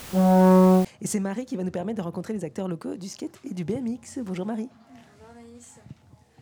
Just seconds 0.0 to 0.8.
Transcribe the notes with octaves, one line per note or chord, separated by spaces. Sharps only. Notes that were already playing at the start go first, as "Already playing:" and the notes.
F#3